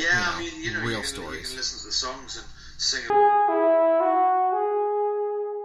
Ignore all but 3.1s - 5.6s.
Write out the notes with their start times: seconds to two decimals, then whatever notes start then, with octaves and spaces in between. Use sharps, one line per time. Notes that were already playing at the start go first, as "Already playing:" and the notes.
Already playing: G#4
3.49 E4
4.00 F#4
4.52 G#4